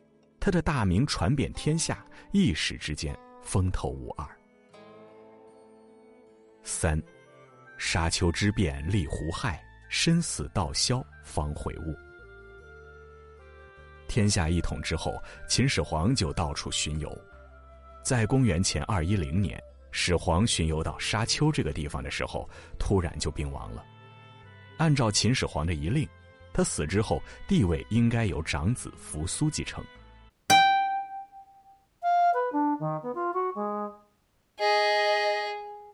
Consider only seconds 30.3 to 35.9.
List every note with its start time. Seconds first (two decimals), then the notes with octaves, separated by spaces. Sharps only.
30.50 G5
32.02 F5
32.33 B4
32.52 D4
32.79 D#3
33.02 B3
33.14 F4
33.33 F#4
33.55 G#3
34.59 G#4 D#5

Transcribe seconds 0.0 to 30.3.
他的大名传遍天下，一时之间风头无二。三，沙丘之变立胡亥，身死道消方悔悟。天下一统之后，秦始皇就到处巡游。在公元前二一零年，始皇巡游到沙丘这个地方的时候，突然就病亡了。按照秦始皇的遗令，他死之后地位应该由长子扶苏继承。